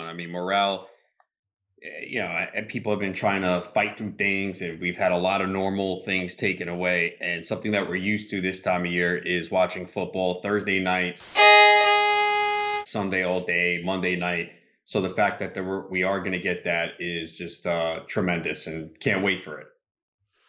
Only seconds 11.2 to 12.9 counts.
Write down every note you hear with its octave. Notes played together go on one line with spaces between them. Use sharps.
G#4 D#5
G#4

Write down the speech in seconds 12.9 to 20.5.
Sunday all day, Monday night. So the fact that there were, we are going to get that is just uh, tremendous, and can't wait for it.